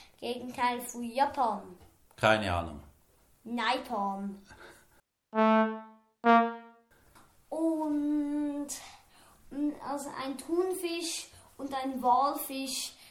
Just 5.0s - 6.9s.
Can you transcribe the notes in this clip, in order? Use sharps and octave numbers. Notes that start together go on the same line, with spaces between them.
A3
A#3